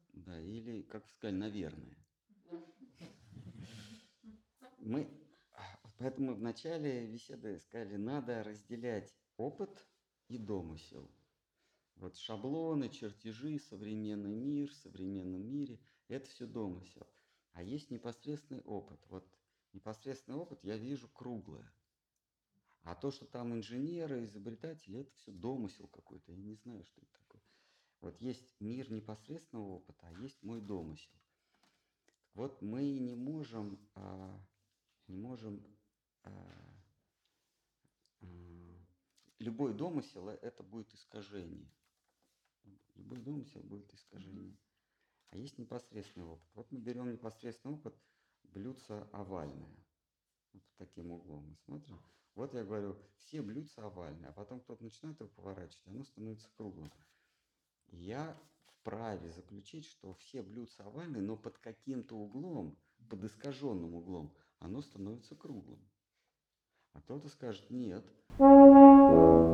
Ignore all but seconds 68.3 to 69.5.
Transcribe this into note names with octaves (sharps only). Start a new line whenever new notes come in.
C#4
C#4
E2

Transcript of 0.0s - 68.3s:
да, или, как вы сказали, наверное. Мы, поэтому в начале беседы сказали, надо разделять опыт и домысел. Вот шаблоны, чертежи, современный мир, в современном мире– это все домысел. А есть непосредственный опыт. Вот непосредственный опыт я вижу круглое. А то, что там инженеры, изобретатели, это все домысел какой-то. Я не знаю, что это такое. Вот есть мир непосредственного опыта, а есть мой домысел. Вот мы не можем, а, не можем а, а, любой домысел это будет искажение. Любой домысел будет искажение. А есть непосредственный опыт. Вот мы берем непосредственный опыт, блюдце овальное. Вот таким углом мы смотрим. Вот я говорю, все блюдца овальные, а потом кто-то начинает его поворачивать, оно становится круглым. Я вправе заключить, что все блюдца овальные, но под каким-то углом, под искаженным углом, оно становится круглым. А кто-то скажет, нет,